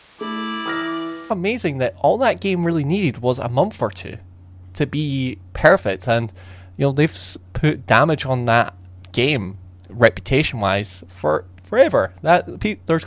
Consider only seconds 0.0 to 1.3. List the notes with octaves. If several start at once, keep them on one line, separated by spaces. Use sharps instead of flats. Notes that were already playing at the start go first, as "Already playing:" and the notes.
A3 E4 D5
E3 D#6 F6 A#6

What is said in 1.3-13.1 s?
amazing that all that game really needed was a month or two to be perfect and you know they've put damage on that game reputation wise for forever. That pe- there's